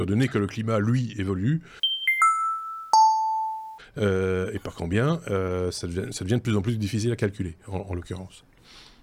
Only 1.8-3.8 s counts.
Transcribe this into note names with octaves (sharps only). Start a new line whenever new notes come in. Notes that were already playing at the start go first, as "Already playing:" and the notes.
G7
C7
E6
A5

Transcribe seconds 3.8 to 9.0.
et par combien, ça, devient, ça devient de plus en plus difficile à calculer, en, l'occurrence.